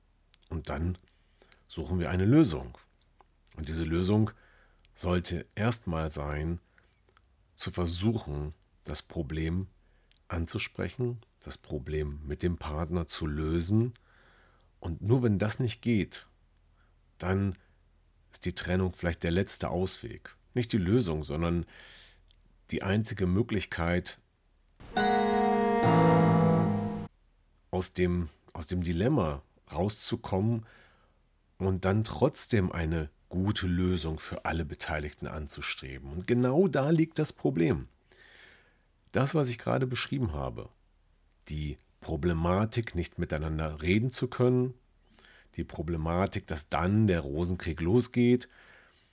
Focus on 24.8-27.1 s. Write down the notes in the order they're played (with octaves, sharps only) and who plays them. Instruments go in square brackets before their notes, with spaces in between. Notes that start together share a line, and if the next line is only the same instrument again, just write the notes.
[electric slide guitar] G#3 [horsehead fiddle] A#3 [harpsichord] F#5 B5
[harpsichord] A1 [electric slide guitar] F2 A#5 [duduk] E3
[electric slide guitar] G#2